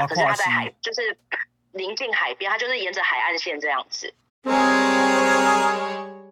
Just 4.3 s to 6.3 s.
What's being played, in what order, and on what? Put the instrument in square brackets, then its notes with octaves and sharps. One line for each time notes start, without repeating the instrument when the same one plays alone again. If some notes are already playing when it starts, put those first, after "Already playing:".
[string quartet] G3 G#3 C#5 [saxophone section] C4 [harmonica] G#4 A#4